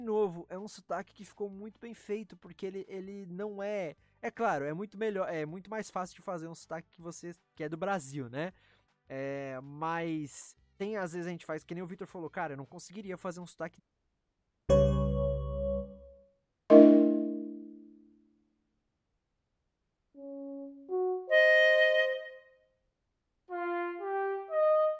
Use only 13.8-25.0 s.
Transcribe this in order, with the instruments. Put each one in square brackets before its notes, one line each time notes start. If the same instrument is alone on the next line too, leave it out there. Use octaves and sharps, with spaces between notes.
[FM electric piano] C2 C#3 G3 B4 C#5
[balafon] A3 D4 E4 A#4 D#5 E5
[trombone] C#4
F#4
[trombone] C5 [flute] D#5
[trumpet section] F4
G4
D#5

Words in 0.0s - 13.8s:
novo, é um sotaque que ficou muito bem feito, porque ele, ele não é. É claro, é muito melhor, é muito mais fácil de fazer um sotaque que você que é do Brasil, né? É, mas tem às vezes a gente faz, que nem o Victor falou, cara, eu não conseguiria fazer um sotaque